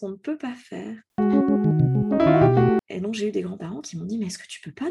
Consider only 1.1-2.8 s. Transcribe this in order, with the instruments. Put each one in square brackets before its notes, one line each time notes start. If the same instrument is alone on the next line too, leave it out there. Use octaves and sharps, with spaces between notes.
[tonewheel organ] G#3 [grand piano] F#4
[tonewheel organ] C#4
G#3
D#3
C3
G#3
[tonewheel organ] C#4 [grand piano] D#4
[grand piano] E4
[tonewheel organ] D#3 [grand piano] F4
[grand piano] F#4
[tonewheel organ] B2 [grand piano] G4
[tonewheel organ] A3 [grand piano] F#4